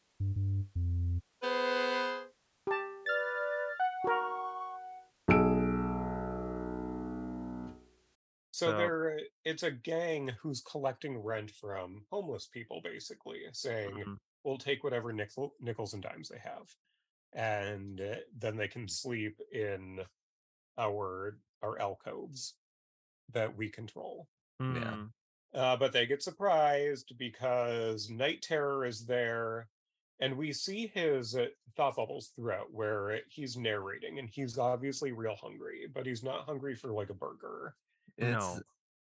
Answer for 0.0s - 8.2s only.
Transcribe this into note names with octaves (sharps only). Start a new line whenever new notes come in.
G2
G2
F2
B3 G#4 B4 C5
G4 A5
B4 D5 F6 A6
F#5
F#4 A#4 C#6
B1 G#4 E6 D7